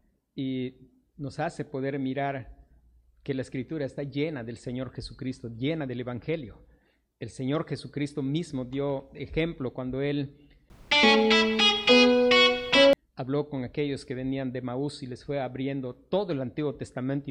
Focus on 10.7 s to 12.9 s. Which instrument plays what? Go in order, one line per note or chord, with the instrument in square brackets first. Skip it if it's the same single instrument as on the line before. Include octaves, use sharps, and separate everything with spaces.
[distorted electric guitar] D4
[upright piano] A3 [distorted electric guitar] C#4
[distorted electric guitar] E4
G#4
[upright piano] B3 [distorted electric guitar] G#4
[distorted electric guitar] F#4
[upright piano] C#4 [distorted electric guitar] E4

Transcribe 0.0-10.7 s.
y nos hace poder mirar que la Escritura está llena del Señor Jesucristo, llena del Evangelio. El Señor Jesucristo mismo dio ejemplo cuando Él